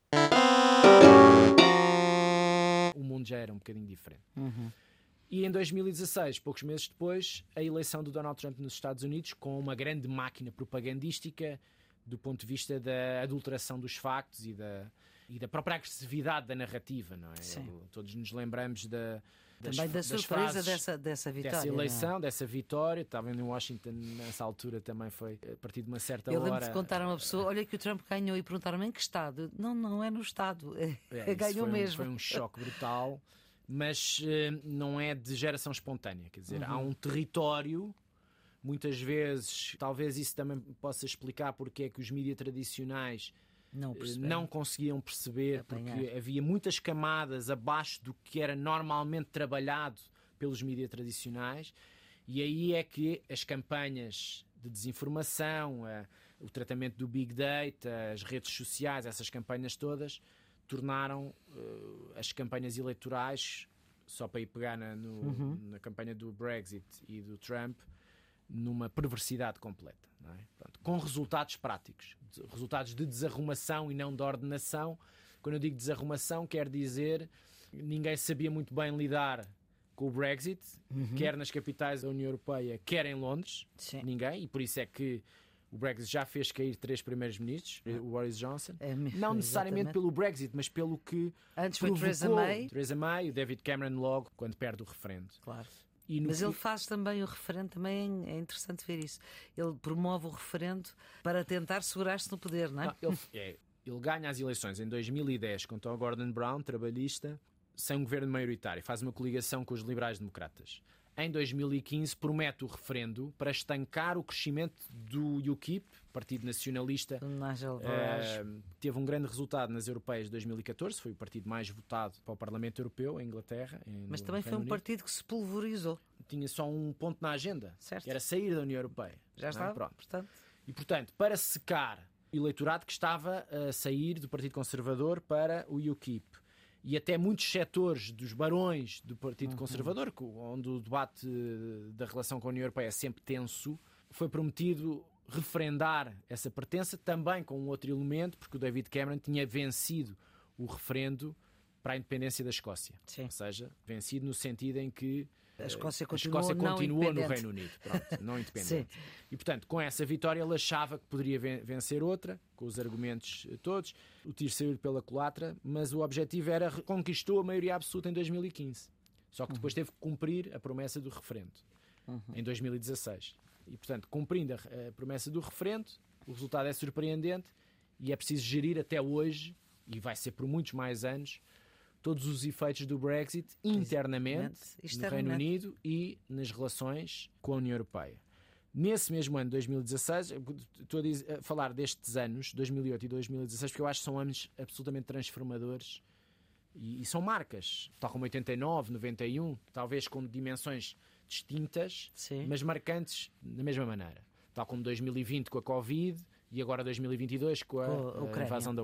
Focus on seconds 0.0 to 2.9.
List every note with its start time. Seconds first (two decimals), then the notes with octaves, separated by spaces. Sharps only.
0.13 D3 E4
0.32 B3 C4 F5
0.84 G3 A#4
1.01 F#2 A2 C#4 F#4 G4
1.58 F3 F#4 A#5 D6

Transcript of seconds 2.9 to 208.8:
o mundo já era um bocadinho diferente. Uhum. E em 2016, poucos meses depois, a eleição do Donald Trump nos Estados Unidos, com uma grande máquina propagandística do ponto de vista da adulteração dos factos e da, e da própria agressividade da narrativa, não é? Sim. Todos nos lembramos da, das, também da surpresa dessa, dessa vitória. Dessa eleição, é? dessa vitória. Estava em Washington nessa altura também foi a partir de uma certa Eu hora. Eu lembro de contar a uma pessoa: olha que o Trump ganhou e perguntaram-me em que Estado. Não, não é no Estado. É, ganhou foi mesmo. Um, foi um choque brutal mas uh, não é de geração espontânea. Quer dizer, uhum. há um território. Muitas vezes, talvez isso também possa explicar porque é que os mídias tradicionais não, eh, não, conseguiam perceber, Apanhar. porque havia muitas camadas abaixo do que era normalmente trabalhado pelos mídias tradicionais, e aí é que as campanhas de desinformação, a, o tratamento do Big Data, as redes sociais, essas campanhas todas, tornaram uh, as campanhas eleitorais, só para ir pegar na, no, uhum. na campanha do Brexit e do Trump, numa perversidade completa. É? Pronto, com resultados práticos, resultados de desarrumação e não de ordenação. Quando eu digo desarrumação, quer dizer ninguém sabia muito bem lidar com o Brexit, uhum. quer nas capitais da União Europeia, quer em Londres. Sim. Ninguém, e por isso é que o Brexit já fez cair três primeiros ministros, o Boris Johnson. É, não necessariamente exatamente. pelo Brexit, mas pelo que. Antes foi Theresa May. Theresa May, o David Cameron logo, quando perde o referendo. Claro. Mas ele faz também o referendo, também é interessante ver isso. Ele promove o referendo para tentar segurar-se no poder, não é? Não, ele, é, ele ganha as eleições em 2010 contra o Gordon Brown, trabalhista, sem um governo maioritário. Faz uma coligação com os liberais-democratas em 2015 promete o referendo para estancar o crescimento do UKIP, Partido Nacionalista. Uh, teve um grande resultado nas europeias de 2014, foi o partido mais votado para o Parlamento Europeu, em Inglaterra. Em, Mas também foi um Unido. partido que se pulverizou. Tinha só um ponto na agenda, certo. que era sair da União Europeia. Já está. É? Pronto. Portanto... E, portanto, para secar o eleitorado que estava a sair do Partido Conservador para o UKIP e até muitos setores dos barões do Partido uhum. Conservador, onde o debate da relação com a União Europeia é sempre tenso, foi prometido referendar essa pertença também com um outro elemento, porque o David Cameron tinha vencido o referendo para a independência da Escócia. Sim. Ou seja, vencido no sentido em que a Escócia continua, a Escócia continua no Reino Unido, pronto, não independente. e, portanto, com essa vitória, ele achava que poderia vencer outra, com os argumentos todos, o tiro saiu pela culatra, mas o objetivo era conquistou a maioria absoluta em 2015. Só que depois uhum. teve que cumprir a promessa do referendo uhum. em 2016. E, portanto, cumprindo a, a promessa do referendo, o resultado é surpreendente e é preciso gerir até hoje, e vai ser por muitos mais anos, todos os efeitos do Brexit internamente no Reino Unido e nas relações com a União Europeia. Nesse mesmo ano, 2016, estou a, dizer, a, falar destes anos, 2008 e 2016, porque eu acho que são anos absolutamente transformadores e, e, são marcas, tal como 89, 91, talvez com dimensões distintas, Sim. mas marcantes da mesma maneira. Tal como 2020 com a Covid, e agora 2022 com a, com a invasão da